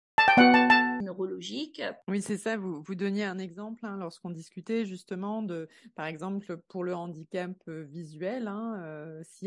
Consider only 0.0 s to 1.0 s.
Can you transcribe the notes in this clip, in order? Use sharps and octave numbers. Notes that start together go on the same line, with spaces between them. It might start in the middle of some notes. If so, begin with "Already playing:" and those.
A5
G5
B3 F#4 F#5
A5
A5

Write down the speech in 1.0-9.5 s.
neurologique. Oui, c'est ça. Vous, vous donniez un exemple hein, lorsqu'on discutait justement de, par exemple, pour le handicap euh, visuel, hein, euh, s'il